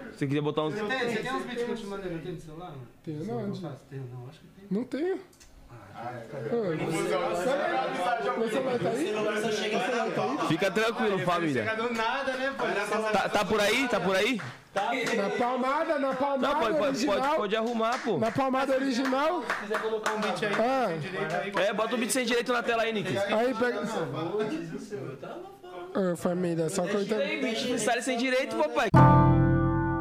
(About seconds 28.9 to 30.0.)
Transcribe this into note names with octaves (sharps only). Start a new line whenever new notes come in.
F#1 C3 F3 C4 D4 E4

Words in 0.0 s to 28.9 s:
Se você quiser botar uns. Tem, você tem uns vídeos que eu te mandei, não tem do celular? Onde? Tem, não, acho que tem. Não tenho. Tá tá? Fica tranquilo, família. né, pô? Tá, tá por aí? Tá por aí? Na palmada, na Não, palmada pode, pode, original. pode, pode arrumar, pô. Na palmada original. Se quiser colocar um beat aí, Ah. tem direito aí. É, bota o beat sem direito na tela aí, Nick. Aí pega. Ô, família, só cortando. Freestyle sem direito, papai.